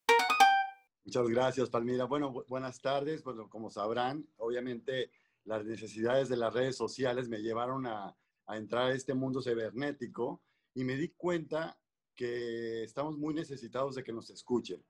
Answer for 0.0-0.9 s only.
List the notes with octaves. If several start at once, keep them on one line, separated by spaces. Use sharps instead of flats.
A#4
F#5
D#6
G5